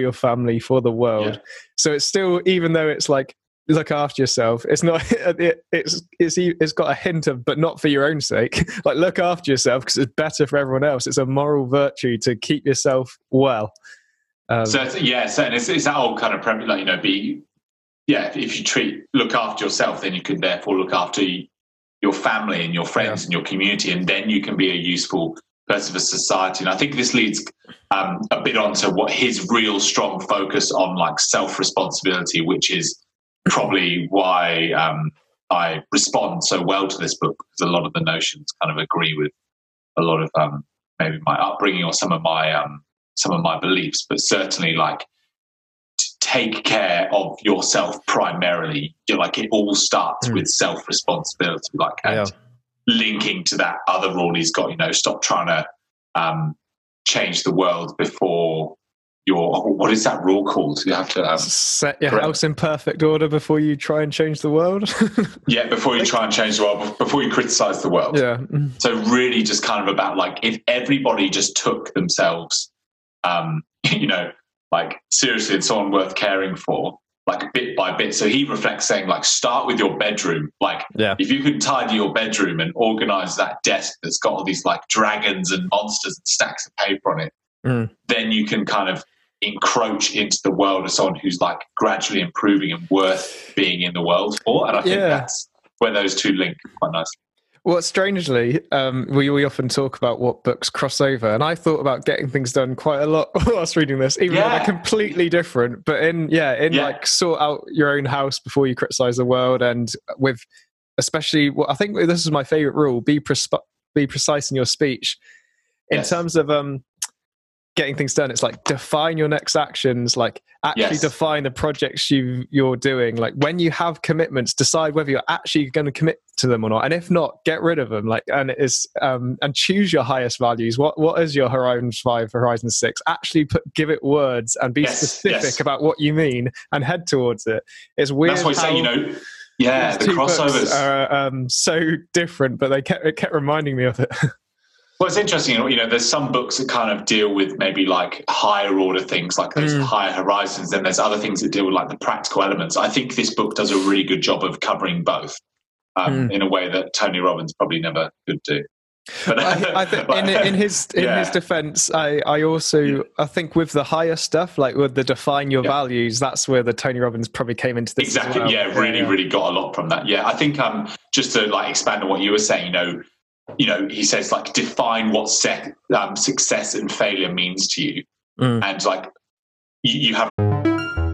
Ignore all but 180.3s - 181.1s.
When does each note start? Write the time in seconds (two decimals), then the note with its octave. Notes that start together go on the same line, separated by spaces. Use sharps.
180.38 G#2
180.51 D3
180.65 E4
180.78 F6
180.97 E2